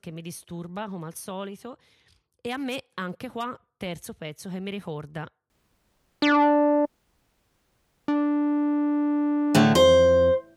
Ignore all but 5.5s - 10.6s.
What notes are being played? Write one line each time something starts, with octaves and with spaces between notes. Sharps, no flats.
D4
D4
A2 D3 A3
F2 C5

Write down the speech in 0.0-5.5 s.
che mi disturba come al solito. E a me anche qua, terzo pezzo che mi ricorda